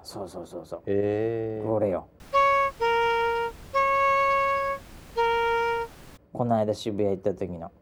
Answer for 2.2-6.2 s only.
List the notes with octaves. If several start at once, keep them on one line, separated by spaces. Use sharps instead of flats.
C#5
A#4
C#5
A#4